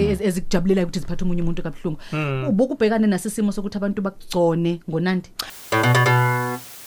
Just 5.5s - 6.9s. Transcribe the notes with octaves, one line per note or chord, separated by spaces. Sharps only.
A2
B2
B2
B2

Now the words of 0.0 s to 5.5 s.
ezikujabulela ukuthi ziphathe umunye umuntu kabhlungu ubukubhekane nasisimo sokuthi abantu bakugcone ngonandi